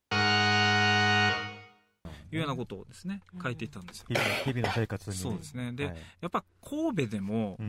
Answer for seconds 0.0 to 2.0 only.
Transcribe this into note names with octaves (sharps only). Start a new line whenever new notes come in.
G#2 A#4 F#5 C#6 D#6 F6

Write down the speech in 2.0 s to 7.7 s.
いうようなことをですね、書いていたんですよ。日々の生活に。そうですね。で、はい。やっぱ神戸でも、うん。